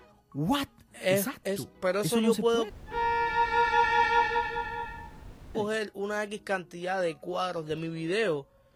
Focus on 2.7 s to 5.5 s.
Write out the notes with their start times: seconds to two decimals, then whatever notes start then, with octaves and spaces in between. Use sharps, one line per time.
2.91 A#4 A5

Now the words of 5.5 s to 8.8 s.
coger una X cantidad de cuadros de mi video